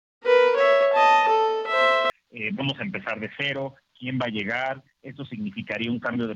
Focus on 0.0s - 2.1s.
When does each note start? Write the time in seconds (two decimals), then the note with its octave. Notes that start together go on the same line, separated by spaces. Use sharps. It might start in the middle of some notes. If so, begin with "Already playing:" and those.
0.23 A#4 B4
0.56 C#5 E5
0.93 D#5 A5
1.28 A4
1.67 C5 E5